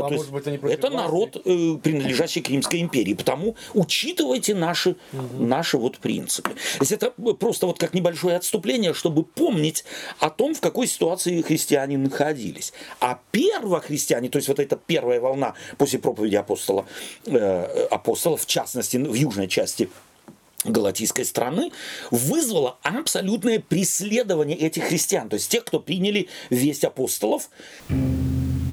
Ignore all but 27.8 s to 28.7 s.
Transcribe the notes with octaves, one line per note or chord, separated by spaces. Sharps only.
E1 C2 C4